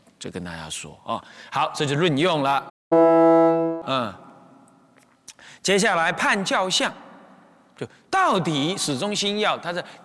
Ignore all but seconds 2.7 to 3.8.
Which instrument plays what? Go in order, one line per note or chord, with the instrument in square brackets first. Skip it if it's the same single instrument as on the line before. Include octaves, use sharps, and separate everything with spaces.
[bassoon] E3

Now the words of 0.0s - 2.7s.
再跟大家说啊。好，这就论用了。